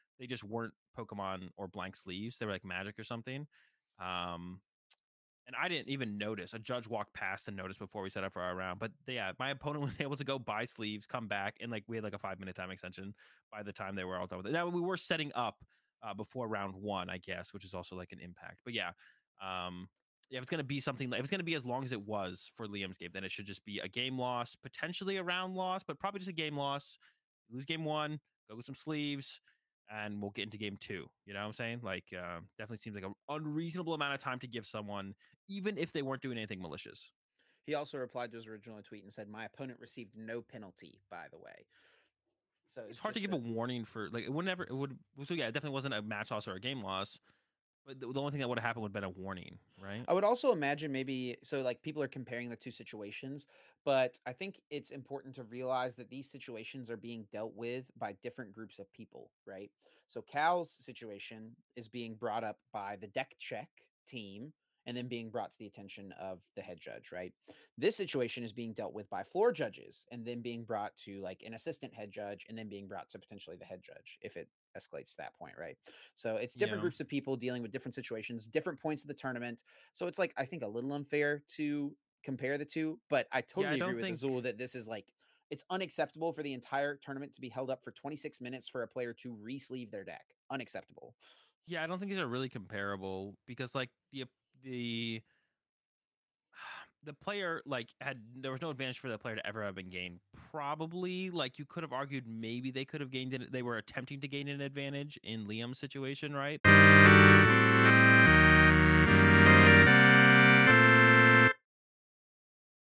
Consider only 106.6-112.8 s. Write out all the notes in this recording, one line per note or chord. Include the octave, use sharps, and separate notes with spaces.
G2 D#3 G3 C5 D#5
F#4 A4
A2 G3 C4
D#5 G5
D#2 D#3 F#3
F#2 D#3 G3 A#3
C5 D#5
A#4 D5
C3 G3 A#3 D5 F#5
A#2 A3 C4 A4 C5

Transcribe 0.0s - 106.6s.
They just weren't Pokemon or blank sleeves. They were like magic or something. Um, and I didn't even notice. A judge walked past and noticed before we set up for our round. But yeah, my opponent was able to go buy sleeves, come back, and like we had like a five minute time extension by the time they were all done with it. Now we were setting up uh, before round one, I guess, which is also like an impact. But yeah, um, yeah, if it's gonna be something like if it's gonna be as long as it was for Liam's game, then it should just be a game loss, potentially a round loss, but probably just a game loss. Lose game one, go get some sleeves, and we'll get into game two. You know what I'm saying? Like, uh, definitely seems like an unreasonable amount of time to give someone, even if they weren't doing anything malicious. He also replied to his original tweet and said, My opponent received no penalty, by the way. So it's, it's hard to give a, a, warning for like it would never it would so yeah it definitely wasn't a match loss or a game loss but the, the only thing that would have happened would have been a warning, right? I would also imagine maybe so like people are comparing the two situations, but I think it's important to realize that these situations are being dealt with by different groups of people, right? So Cal's situation is being brought up by the deck check team and then being brought to the attention of the head judge, right? This situation is being dealt with by floor judges and then being brought to like an assistant head judge and then being brought to potentially the head judge if it escalates to that point, right? So it's different yeah. groups of people dealing with different situations, different points of the tournament. So it's like I think a little unfair to compare the two, but I totally yeah, I agree with think... Azul that this is like it's unacceptable for the entire tournament to be held up for 26 minutes for a player to re-sleeve their deck. Unacceptable. Yeah, I don't think these are really comparable because like the the the player like had there was no advantage for the player to ever have been gained. Probably like you could have argued maybe they could have gained it. They were attempting to gain an advantage in Liam's situation, right?